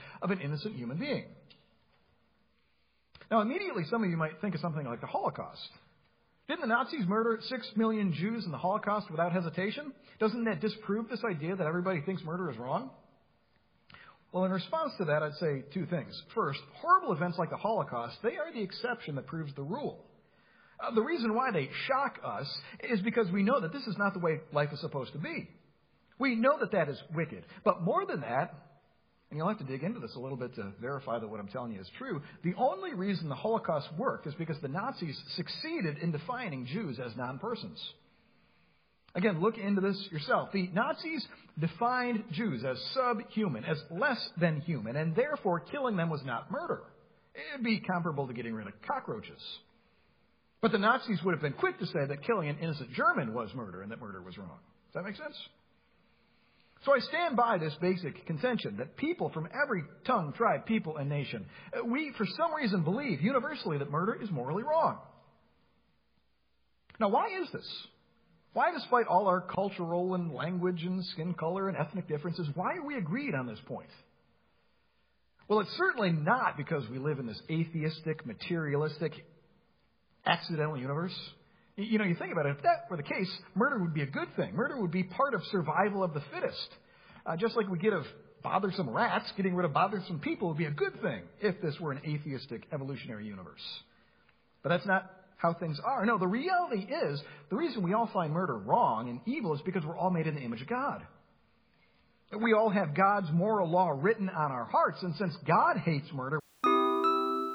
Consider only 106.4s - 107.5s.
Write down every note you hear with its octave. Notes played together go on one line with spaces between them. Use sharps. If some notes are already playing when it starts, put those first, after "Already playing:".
C4 E4 G4 D#6
E6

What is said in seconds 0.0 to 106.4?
of an innocent human being. Now, immediately, some of you might think of something like the Holocaust. Didn't the Nazis murder six million Jews in the Holocaust without hesitation? Doesn't that disprove this idea that everybody thinks murder is wrong? Well, in response to that, I'd say two things. First, horrible events like the Holocaust, they are the exception that proves the rule. Uh, the reason why they shock us is because we know that this is not the way life is supposed to be. We know that that is wicked. But more than that, and you'll have to dig into this a little bit to verify that what I'm telling you is true. The only reason the Holocaust worked is because the Nazis succeeded in defining Jews as non persons. Again, look into this yourself. The Nazis defined Jews as subhuman, as less than human, and therefore killing them was not murder. It'd be comparable to getting rid of cockroaches. But the Nazis would have been quick to say that killing an innocent German was murder and that murder was wrong. Does that make sense? So I stand by this basic contention that people from every tongue, tribe, people, and nation, uh, we for some reason believe universally that murder is morally wrong. Now, why is this? Why, despite all our cultural and language and skin color and ethnic differences, why are we agreed on this point? Well, it's certainly not because we live in this atheistic, materialistic, accidental universe. You know, you think about it, if that were the case, murder would be a good thing. Murder would be part of survival of the fittest. Uh, just like we get of bothersome rats, getting rid of bothersome people would be a good thing if this were an atheistic evolutionary universe. But that's not how things are. No, the reality is the reason we all find murder wrong and evil is because we're all made in the image of God. We all have God's moral law written on our hearts, and since God hates murder,